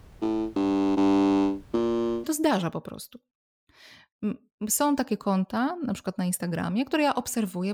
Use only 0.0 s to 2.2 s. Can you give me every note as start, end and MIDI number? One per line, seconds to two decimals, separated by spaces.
0.22 0.46 45
0.56 0.96 43
0.97 1.54 43
1.73 2.21 46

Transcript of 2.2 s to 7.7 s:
to zdarza po prostu. Są takie konta, na przykład na Instagramie, które ja obserwuję,